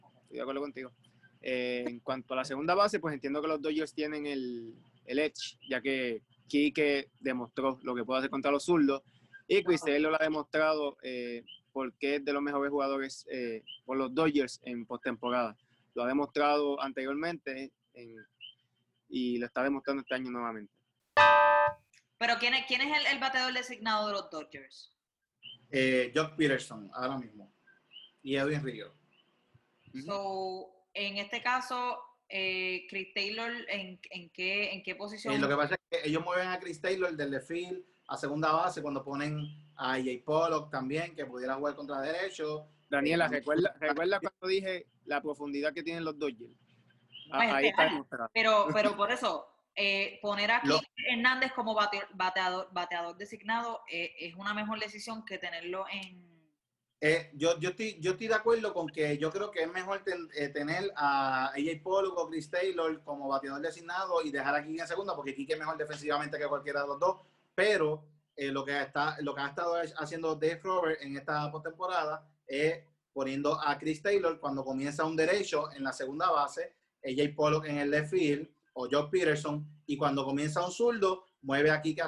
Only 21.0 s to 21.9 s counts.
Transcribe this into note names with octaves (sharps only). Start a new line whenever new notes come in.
D5 A5 B5 D#6 G6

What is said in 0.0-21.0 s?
Estoy de acuerdo contigo. Eh, en cuanto a la segunda base, pues entiendo que los Dodgers tienen el, el edge, ya que Kike demostró lo que puede hacer contra los zurdos y Chris Taylor lo ha demostrado eh, porque es de los mejores jugadores eh, por los Dodgers en postemporada. Lo ha demostrado anteriormente y lo está demostrando este año nuevamente.